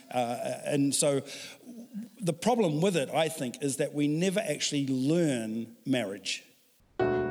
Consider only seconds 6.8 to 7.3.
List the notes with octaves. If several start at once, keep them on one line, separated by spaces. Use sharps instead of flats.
E1 D2 D3 F#4